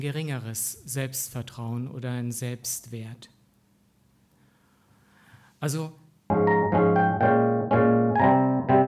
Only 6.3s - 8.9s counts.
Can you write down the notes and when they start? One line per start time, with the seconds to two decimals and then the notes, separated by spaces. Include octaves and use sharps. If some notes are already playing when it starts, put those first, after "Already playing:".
Already playing: G#2 F3 G#3 C#4
6.47 A#5
6.72 G#2 F3 G#3 C#4
6.96 G5
7.21 A#2 G#3 C#4 G5
7.71 A#2 G#3 C#4
8.16 G#5
8.20 C3 G3 C4 A#5
8.69 C3 G3 C4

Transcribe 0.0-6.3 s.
geringeres Selbstvertrauen oder einen Selbstwert. Also,